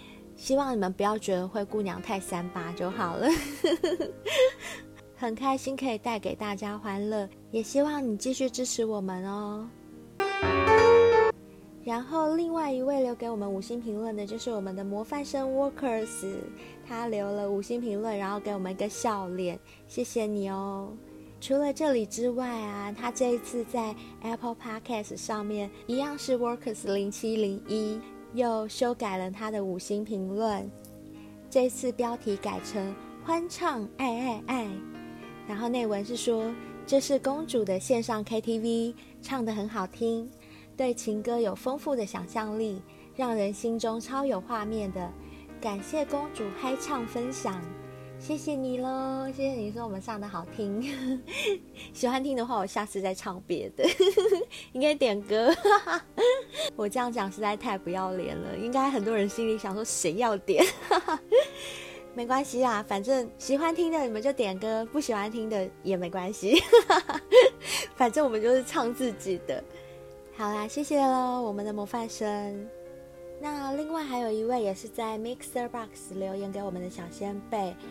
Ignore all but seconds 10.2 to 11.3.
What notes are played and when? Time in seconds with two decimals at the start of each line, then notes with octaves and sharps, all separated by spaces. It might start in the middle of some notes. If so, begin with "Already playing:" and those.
Already playing: G4
10.42 F#2 F#3
10.67 A4
10.78 A#4
11.12 F#3 A4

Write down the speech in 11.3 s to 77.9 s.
然后，另外一位留给我们五星评论的，就是我们的模范生 Workers，他留了五星评论，然后给我们一个笑脸，谢谢你哦。除了这里之外啊，他这一次在 Apple Podcast 上面一样是 Workers 零七零一，又修改了他的五星评论，这次标题改成欢唱爱爱爱，然后内文是说，这是公主的线上 KTV，唱得很好听。对情歌有丰富的想象力，让人心中超有画面的。感谢公主嗨唱分享，谢谢你喽！谢谢你说我们唱得好听，喜欢听的话，我下次再唱别的。应该点歌，我这样讲实在太不要脸了。应该很多人心里想说，谁要点？没关系啊，反正喜欢听的你们就点歌，不喜欢听的也没关系。反正我们就是唱自己的。好啦，谢谢喽，我们的模范生。那另外还有一位也是在 Mixer Box 留言给我们的小仙贝，